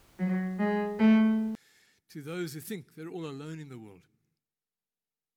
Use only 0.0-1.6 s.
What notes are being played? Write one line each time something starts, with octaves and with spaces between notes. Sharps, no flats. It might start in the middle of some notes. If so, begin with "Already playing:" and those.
F#3
G#3
A3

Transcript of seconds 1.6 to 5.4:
to those who think they're all alone in the world.